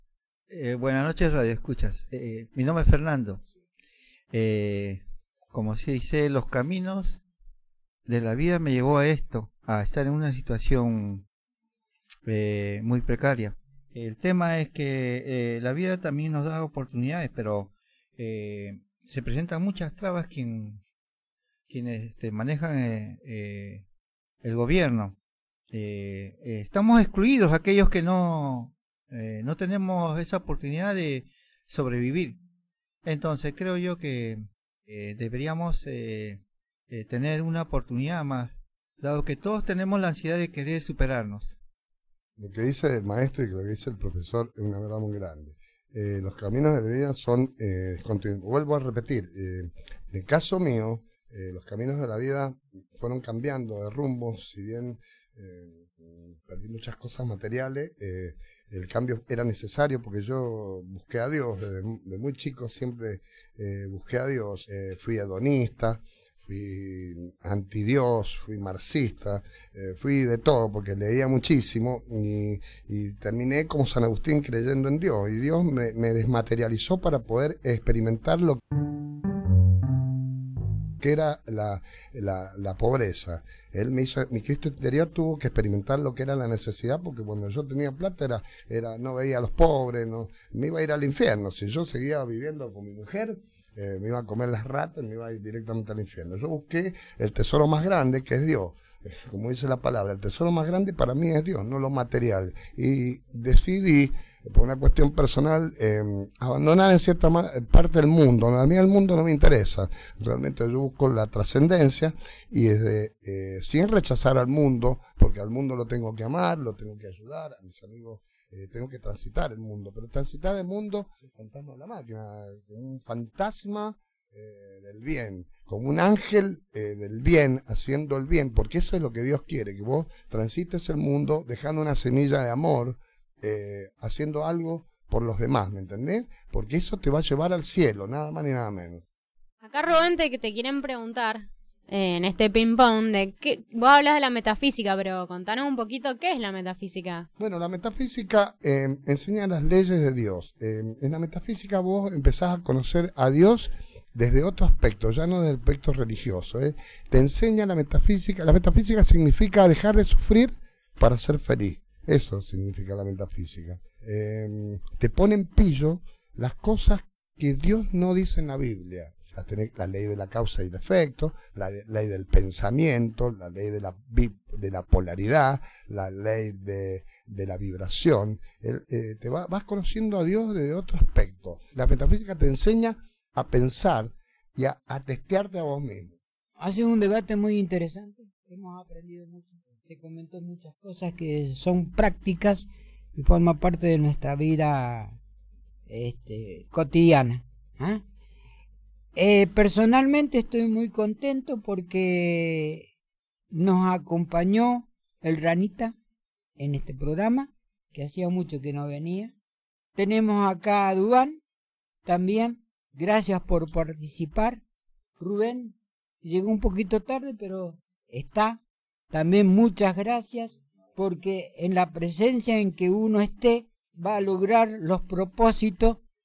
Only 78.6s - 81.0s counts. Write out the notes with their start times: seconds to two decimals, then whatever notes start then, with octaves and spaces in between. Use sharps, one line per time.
78.72 D3
79.24 G3
79.45 F#2
79.83 C3
80.57 G#1